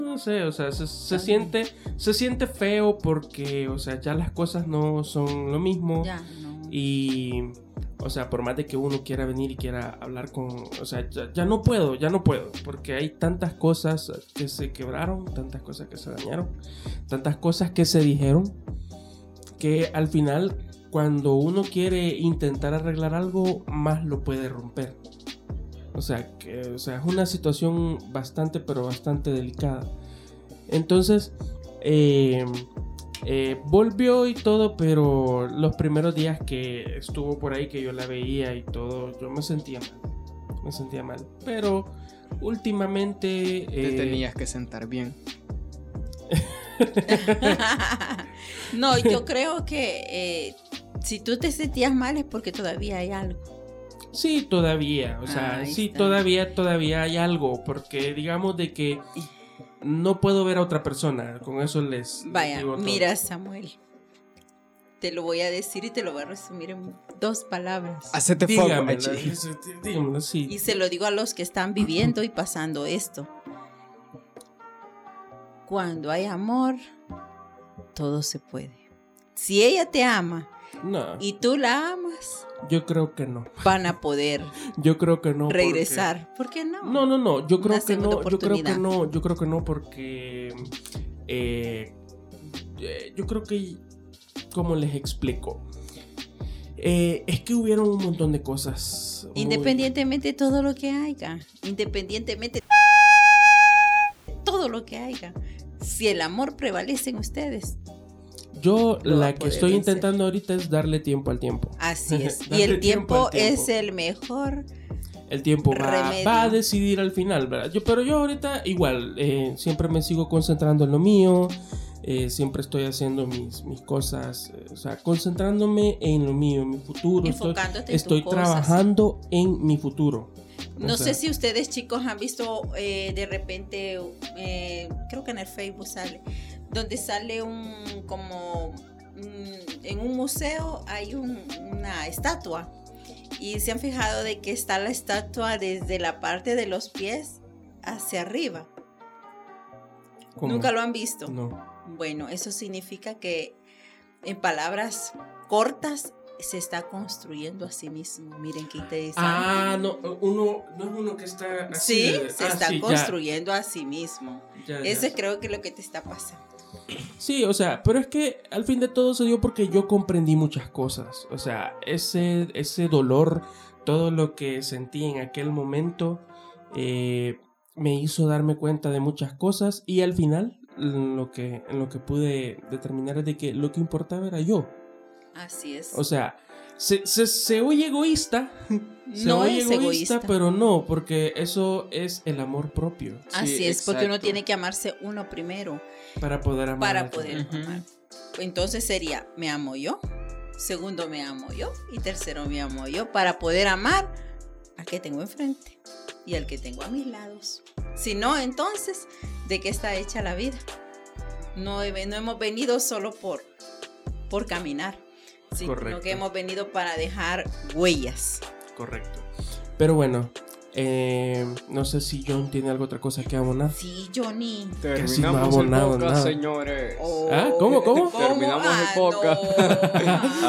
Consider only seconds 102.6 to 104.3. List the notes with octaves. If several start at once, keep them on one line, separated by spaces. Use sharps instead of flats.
G#5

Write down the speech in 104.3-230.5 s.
de todo lo que haya, si el amor prevalece en ustedes, Yo la que estoy vencer. intentando ahorita es darle tiempo al tiempo. así es. y el tiempo tiempo, al tiempo. es el mejor. El tiempo va, a decidir al final, ¿verdad? Yo, pero yo ahorita igual, eh, siempre me sigo concentrando en lo mío, eh, siempre estoy haciendo mis, mis cosas, eh, o sea, concentrándome en lo mío, en mi futuro. Estoy, Enfocándote en tus estoy cosas. trabajando en mi futuro. O No sea, sé si ustedes chicos han visto eh, de repente, eh, creo que en el Facebook sale, donde sale un como mm, en un museo hay un- una estatua y se han fijado de que está la estatua desde la parte de los pies hacia arriba. ¿cómo? Nunca lo han visto. No. Bueno, eso significa que en palabras cortas se está construyendo a sí mismo. Miren qué interesante. Ah, no, uno, no es uno que está así. Sí, de- se ah, está sí, ya, construyendo a sí mismo. ya, ya. Eso creo que es lo que te está pasando. Sí, o sea, pero es que al fin de todo se dio porque yo comprendí muchas cosas. O sea, ese, ese dolor, todo lo que sentí en aquel momento, eh, me hizo darme cuenta de muchas cosas y al final lo que, lo que pude determinar es de que lo que importaba era yo. Así es. O sea, se, se, se oye egoísta. Se no oye es egoísta. pero no, porque eso es el amor propio Así Sí, es, porque uno tiene que amarse uno primero para poder amar. para poder amar. Entonces sería, me amo yo, segundo me amo yo y tercero me amo yo para poder amar al que tengo enfrente y al que tengo a mis lados. Si no, entonces, ¿de qué está hecha la vida? No, no hemos venido solo por, por caminar, sino Correcto. que hemos venido para dejar huellas. Correcto. Pero bueno, Eh, no sé si John tiene alguna otra cosa que abonar. Sí, Johnny. Casi no ha Terminamos abonado el podcast, nada. señores. Ah, ¿cómo, cómo? Terminamos el Ah, podcast. no.